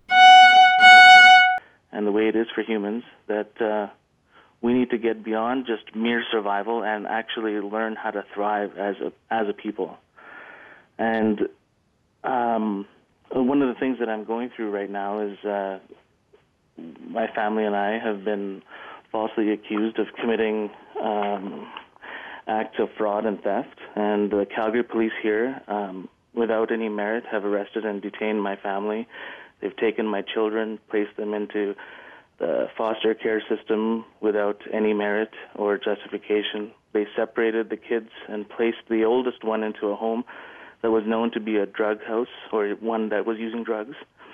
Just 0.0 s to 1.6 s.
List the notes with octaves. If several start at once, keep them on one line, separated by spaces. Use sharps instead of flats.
F#5
F#5